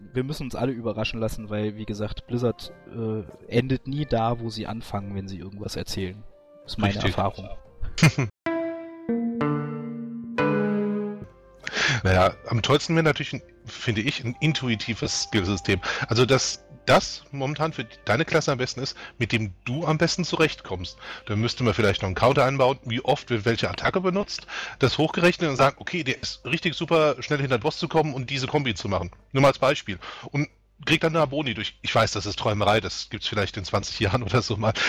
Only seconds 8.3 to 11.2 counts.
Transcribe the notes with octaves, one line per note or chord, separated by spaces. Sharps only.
E4
A#3
D3
D3 G#3 B4